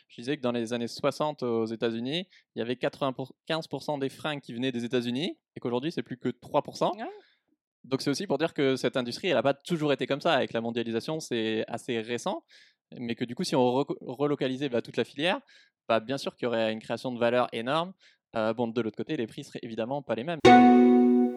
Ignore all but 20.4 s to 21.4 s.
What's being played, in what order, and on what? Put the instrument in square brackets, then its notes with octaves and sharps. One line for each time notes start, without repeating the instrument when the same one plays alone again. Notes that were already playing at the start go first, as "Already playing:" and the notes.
[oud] B3 F#4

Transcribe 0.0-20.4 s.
Je disais que dans les années 60 aux États-Unis, il y avait 95% des fringues qui venaient des États-Unis et qu'aujourd'hui, c'est plus que 3%. Ouais. Donc c'est aussi pour dire que cette industrie, elle n'a pas toujours été comme ça. Avec la mondialisation, c'est assez récent. Mais que du coup, si on re- relocalisait bah, toute la filière, bah, bien sûr qu'il y aurait une création de valeur énorme. Euh, bon, de l'autre côté, les prix seraient évidemment pas les mêmes.